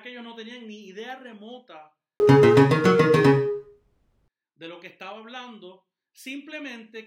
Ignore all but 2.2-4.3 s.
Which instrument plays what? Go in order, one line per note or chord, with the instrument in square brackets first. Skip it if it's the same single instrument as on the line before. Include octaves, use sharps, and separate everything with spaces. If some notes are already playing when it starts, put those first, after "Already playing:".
Already playing: [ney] G#4
[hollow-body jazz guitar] C#3
A#2
C#3
[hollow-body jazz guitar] D#3 [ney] A#4
[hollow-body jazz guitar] F#3
D#3
[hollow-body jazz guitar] D#3 [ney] G#4
[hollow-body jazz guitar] C#3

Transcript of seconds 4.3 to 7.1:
de lo que estaba hablando, simplemente